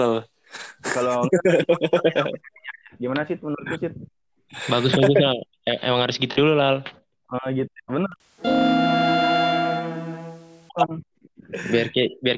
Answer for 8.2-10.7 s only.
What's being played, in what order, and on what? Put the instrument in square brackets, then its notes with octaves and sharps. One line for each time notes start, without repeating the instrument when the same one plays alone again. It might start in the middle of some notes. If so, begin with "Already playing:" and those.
[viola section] E3 [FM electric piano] A#3 C4 D#4 [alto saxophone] F5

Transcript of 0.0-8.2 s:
Lal. Kalau gimana sih menurut lu sih? Bagus, bagus lah. E- Emang harus gitu dulu lah. Oh, gitu. Bener